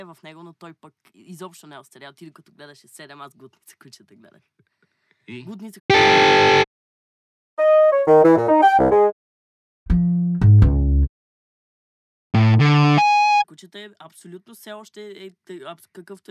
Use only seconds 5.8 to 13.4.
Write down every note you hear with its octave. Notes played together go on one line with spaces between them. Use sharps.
G4 A4
D#5
C#5
D#3
E3
A#2
D#4
G5
C2
G#3
F3
G#2
C#2
A2
D3
G#5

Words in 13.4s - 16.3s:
кучета е абсолютно все още е, абс- какъвто